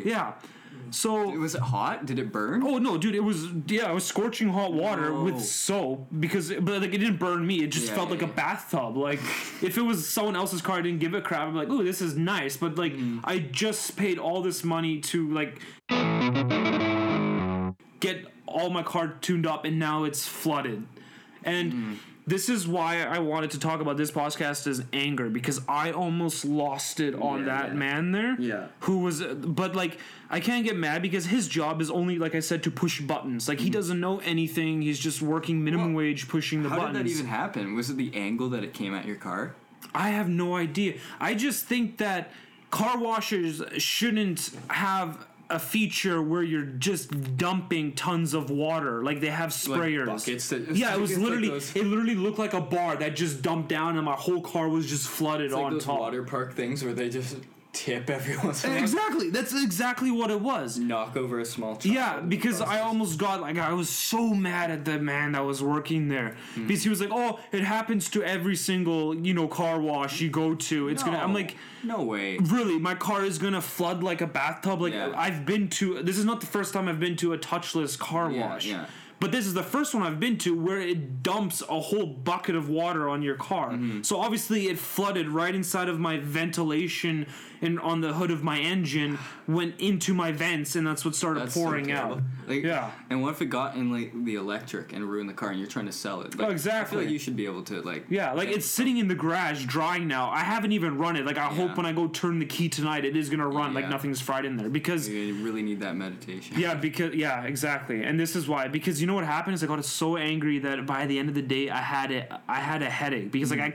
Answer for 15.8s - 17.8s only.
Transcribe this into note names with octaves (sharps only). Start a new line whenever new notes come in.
E3 A3 B3
B2 B3
C#4
F#3 A3 D#4
E4
D#4
G#2 E4
D#3 G#3
F#2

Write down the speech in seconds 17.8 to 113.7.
get all my car tuned up, and now it's flooded. And Mm. This is why I wanted to talk about this podcast is anger because I almost lost it on Yeah, that yeah. man there. Yeah. Who was, but like, I can't get mad because his job is only, like I said, to push buttons. Like, he mm. doesn't know anything. He's just working minimum. Well, wage, pushing the How buttons. How did that even happen? Was it the angle that it came at your car? I have no idea. I just think that car washers shouldn't have a feature where you're just dumping tons of water. Like they have sprayers. buckets that- yeah it was it's like literally it literally looked like a bar that just dumped down and my whole car was just flooded It's like on those top. water park things where they just tip every once in a while. exactly that's exactly what it was Knock over a small child. Yeah, because I almost got like I was so mad at the man that was working there Hmm. because he was like, "Oh, it happens to every single you know car wash you go to. It's gonna." I'm like, no way. really, my car is gonna flood like a bathtub. Like Yeah. I've been to. This is not the first time I've been to a touchless car Yeah, wash. yeah. But this is the first one I've been to where it dumps a whole bucket of water on your car. Mm-hmm. So obviously it flooded right inside of my ventilation and on the hood of my engine, went into my vents, and that's what started That's so pouring out. Like, Yeah. And what if it got in like the electric and ruined the car and you're trying to sell it? Like, Oh, I exactly. feel like you should be able to like. Yeah, like it's sitting in the garage drying now. I haven't even run it. Like I hope when I go turn the key tonight, it is gonna run like nothing's fried in there because You really need that meditation. yeah, because yeah, exactly. And this is why because you know what happened is I got so angry that by the end of the day I had it. I had a headache because like I mm.